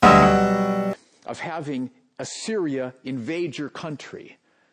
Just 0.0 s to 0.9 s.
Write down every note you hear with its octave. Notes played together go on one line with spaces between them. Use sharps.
D2 B2 F#3 G3 E6
F#5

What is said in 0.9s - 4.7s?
of having Assyria invade your country.